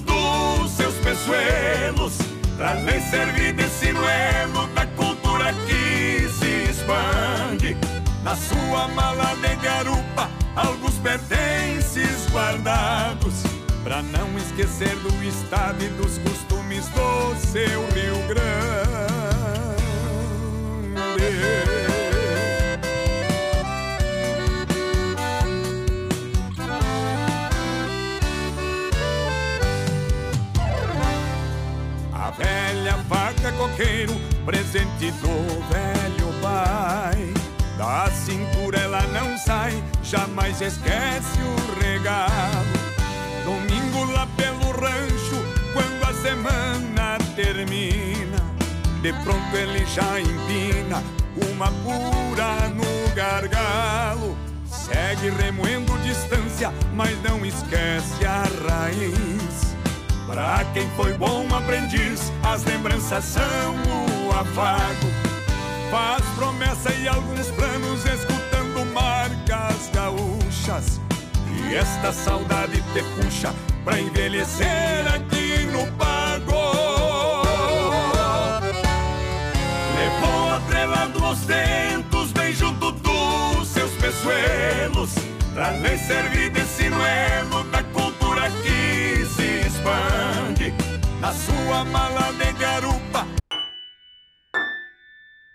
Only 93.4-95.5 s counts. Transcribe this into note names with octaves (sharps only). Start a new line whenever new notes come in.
F#7
A6